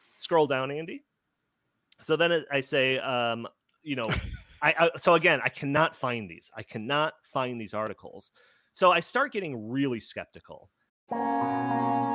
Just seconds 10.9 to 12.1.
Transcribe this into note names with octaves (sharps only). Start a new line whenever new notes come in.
A#3 C#4
B2
A#3